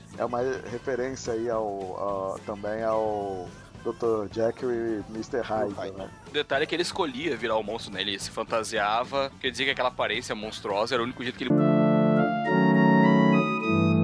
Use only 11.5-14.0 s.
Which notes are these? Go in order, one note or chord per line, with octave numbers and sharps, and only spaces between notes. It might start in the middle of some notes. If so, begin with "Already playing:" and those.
Already playing: D3 F3 A3 D4
E5
F5
D#3 F#3 A3 C#4 A#5
A#5
B5
D#6
G2 E3 A3 D#6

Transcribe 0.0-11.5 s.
é uma referência aí ao, ao- também ao Dr. Jekyll e Mr. Hyde, né? O detalhe é que ele escolhia virar o monstro, né? Ele se fantasiava, quer dizer que aquela aparência monstruosa era o único jeito que ele